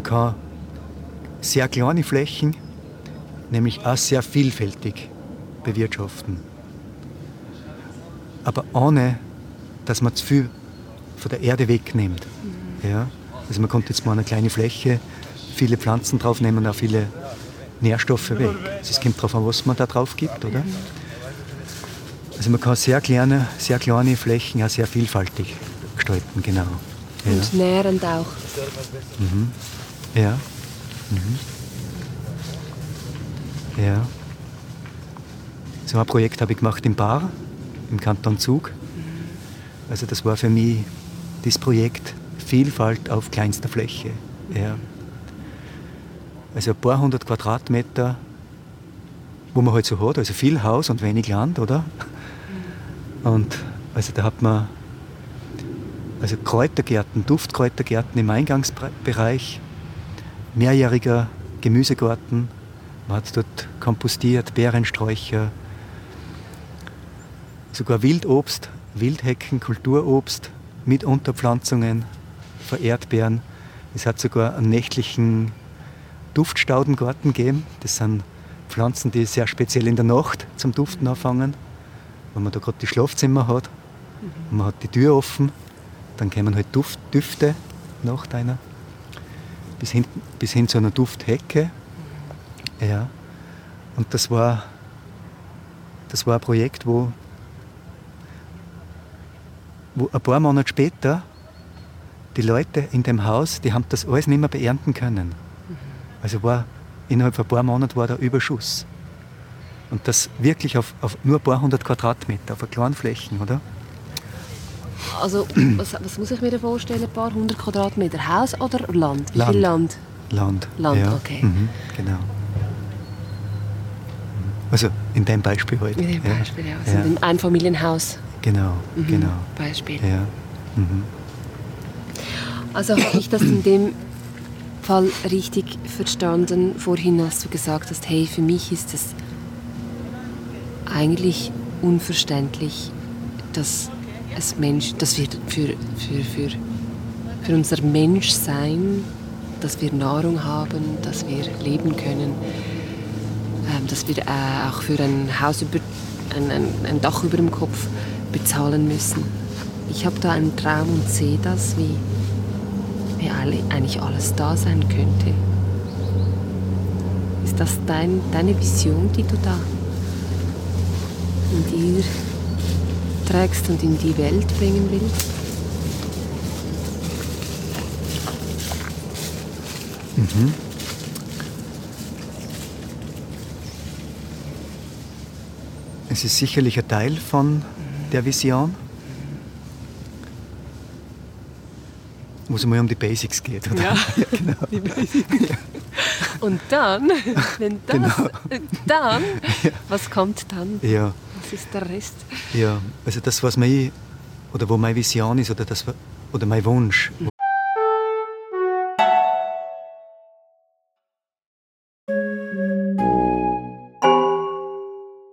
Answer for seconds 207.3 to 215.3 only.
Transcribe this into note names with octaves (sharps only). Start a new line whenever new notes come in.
G5
A4
F#4
C#5 E5 F#5 A5
G#3 C#5
G3
B1 G#5
G4 C5 G#5 B5 C6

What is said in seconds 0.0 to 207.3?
kann sehr kleine Flächen, nämlich auch sehr vielfältig bewirtschaften. Aber ohne, dass man zu viel von der Erde wegnimmt. Ja? Also man konnte jetzt mal eine kleine Fläche, viele Pflanzen draufnehmen, auch viele Nährstoffe weg. Also es kommt darauf an, was man da drauf gibt, oder? Also man kann sehr kleine, sehr kleine Flächen auch sehr vielfältig gestalten, genau. Ja. Und nährend auch. Mhm. Ja. Mhm. Ja. So ein Projekt habe ich gemacht im Bar, im Kanton Zug. Also das war für mich das Projekt Vielfalt auf kleinster Fläche. Ja. Also ein paar hundert Quadratmeter, wo man halt so hat, also viel Haus und wenig Land, oder? Und also da hat man also Kräutergärten, Duftkräutergärten im Eingangsbereich, mehrjähriger Gemüsegarten, man hat dort kompostiert, Beerensträucher, sogar Wildobst, Wildhecken, Kulturobst mit Unterpflanzungen, von Erdbeeren. Es hat sogar einen nächtlichen Duftstaudengarten gegeben. Das sind Pflanzen, die sehr speziell in der Nacht zum Duften anfangen. Wenn man da gerade die Schlafzimmer hat und man hat die Tür offen, dann kommen halt Duft, Düfte nach deiner bis hin, bis hin zu einer Dufthecke. Ja. Und das war, das war ein Projekt, wo, wo ein paar Monate später die Leute in dem Haus, die haben das alles nicht mehr beernten können. Also war, innerhalb von ein paar Monaten war der Überschuss. Und das wirklich auf, auf nur ein paar hundert Quadratmeter, auf einer kleinen Flächen, oder? Also, was, was muss ich mir da vorstellen? Ein paar hundert Quadratmeter Haus oder Land? Wie Land. viel Land? Land. Land, ja. okay. Mhm, genau. Also in dem Beispiel heute. Mit dem. Beispiel, ja. Also ja. ein Einfamilienhaus. Genau, Mhm. genau. Beispiel. Ja. Mhm. Also habe ich das in dem Fall richtig verstanden? Vorhin hast du gesagt hast, hey, für mich ist es eigentlich unverständlich, dass es Mensch, dass wir für, für, für, für unser Menschsein, dass wir Nahrung haben, dass wir leben können, ähm, dass wir äh, auch für ein Haus über ein, ein, ein Dach über dem Kopf bezahlen müssen. Ich habe da einen Traum und sehe das, wie, wie alle, eigentlich alles da sein könnte. Ist das dein, deine Vision, die du da in dir trägst und in die Welt bringen willst? Es ist sicherlich ein Teil von der Vision, wo es mal um die Basics geht. Oder? Ja. genau. Und dann, wenn das, Genau. äh, dann, was kommt dann? Ja, Was ist der Rest? ja, also das, was mein, oder wo meine Vision ist, oder, das, oder mein Wunsch, wo